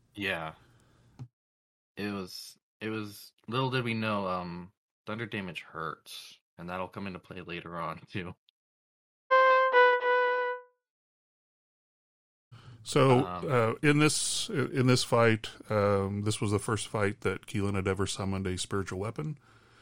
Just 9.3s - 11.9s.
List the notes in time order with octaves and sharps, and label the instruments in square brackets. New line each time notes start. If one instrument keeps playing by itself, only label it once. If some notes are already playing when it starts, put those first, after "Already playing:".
Already playing: [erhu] C5
B4
B4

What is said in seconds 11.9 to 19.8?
So um, uh, in this in this fight, um, this was the first fight that Keelan had ever summoned a spiritual weapon.